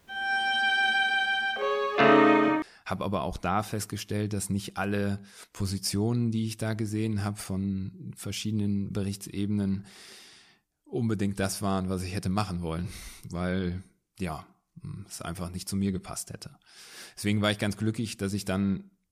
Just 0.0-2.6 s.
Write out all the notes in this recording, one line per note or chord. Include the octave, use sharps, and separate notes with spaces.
G5
G#4 C#5
C#3 A3 D#4 F4 D5